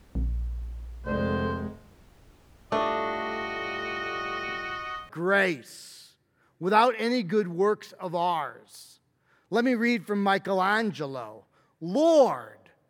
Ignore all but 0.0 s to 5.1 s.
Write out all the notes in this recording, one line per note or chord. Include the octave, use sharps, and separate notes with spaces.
A#1
F1 D3 G#3 C5
A2 G3 A3 D4 F4 F#4 D#5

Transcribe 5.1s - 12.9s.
grace without any good works of ours. Let me read from Michelangelo. Lord,